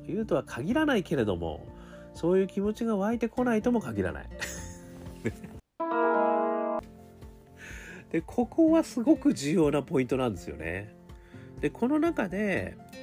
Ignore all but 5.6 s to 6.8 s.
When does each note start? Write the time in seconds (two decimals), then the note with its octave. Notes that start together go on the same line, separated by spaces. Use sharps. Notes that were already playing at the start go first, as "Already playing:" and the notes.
5.80 E4
5.91 A#3
6.03 G#4
6.14 G#3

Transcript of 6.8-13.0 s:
でここはすごく重要なポイントなんですよね。でこの中で